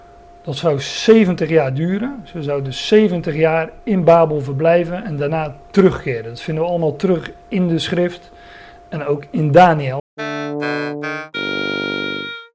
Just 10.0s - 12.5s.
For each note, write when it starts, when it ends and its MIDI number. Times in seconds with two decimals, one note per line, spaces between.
10.18 11.21 50
10.18 10.49 57
10.62 10.89 47
11.03 11.24 51
11.35 12.24 31
11.35 12.44 70